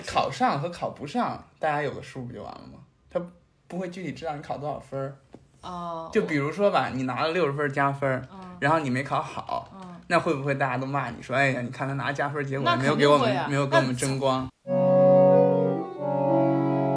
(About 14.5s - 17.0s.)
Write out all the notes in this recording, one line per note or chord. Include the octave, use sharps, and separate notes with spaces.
C#3 F#3 B3 C#5
B4
A#4
G4
E4
F#4
C#3 F#3 C#4 D4
E4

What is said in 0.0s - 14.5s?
考上和考不上，大家有个数不就完了吗？他不会具体知道你考多少分儿。哦，就比如说吧，你拿了六十分加分然后你没考好，嗯，那会不会大家都骂你说，哎呀，你看他拿加分，结果没有给我们、没有给我们争光？